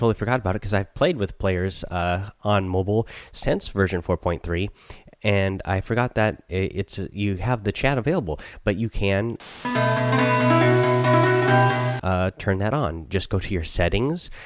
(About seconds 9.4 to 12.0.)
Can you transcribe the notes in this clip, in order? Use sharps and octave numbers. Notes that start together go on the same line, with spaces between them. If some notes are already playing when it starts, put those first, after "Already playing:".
B3
B2 A3
B2
C4
B2 B3
B2
E4
B2 F#4
B2
B2 F#4
E4
B2 F#4
F#4
B2 G4
B2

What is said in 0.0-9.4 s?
totally forgot about it because I've played with players on mobile since version 4.3 and I forgot that it's you have the chat available, but you can